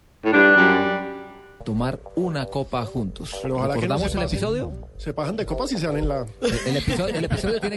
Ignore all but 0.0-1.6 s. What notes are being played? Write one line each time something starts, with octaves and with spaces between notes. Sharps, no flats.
A2
G2 D4
F#2 G3